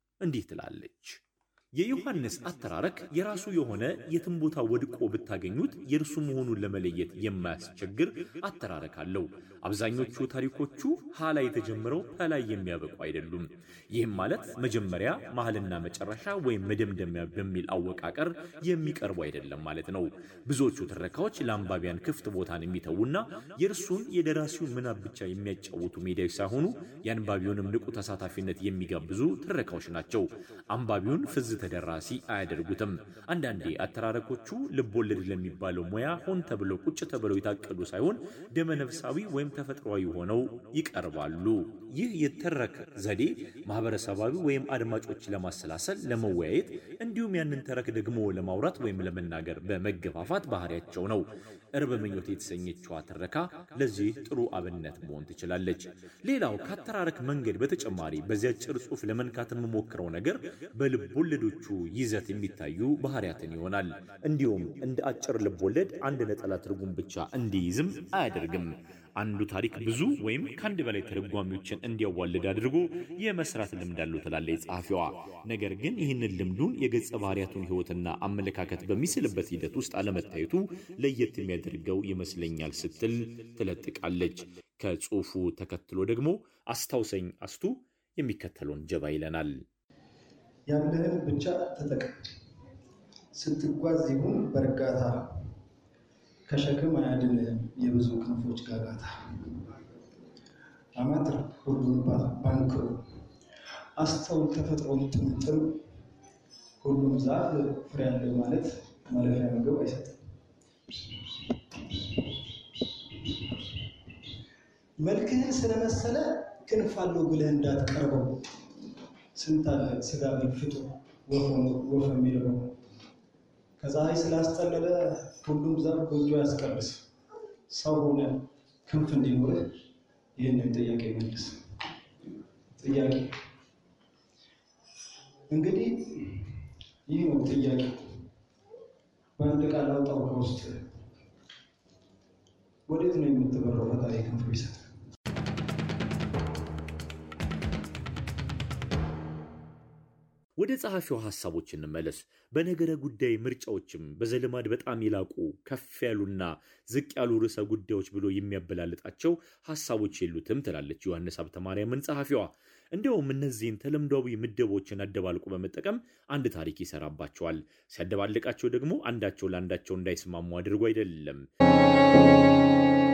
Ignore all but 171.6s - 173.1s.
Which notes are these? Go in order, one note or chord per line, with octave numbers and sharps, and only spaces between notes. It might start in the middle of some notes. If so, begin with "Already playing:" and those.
Already playing: F2 C#3 F3 C4 C#4 D#4
F2 C#3 F3 C4 D#4